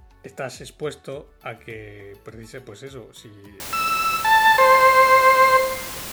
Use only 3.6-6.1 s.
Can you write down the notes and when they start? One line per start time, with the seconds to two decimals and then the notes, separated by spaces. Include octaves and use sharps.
3.73 E6
4.25 A5
4.58 C5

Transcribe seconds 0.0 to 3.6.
estás expuesto a que precise, pues eso, si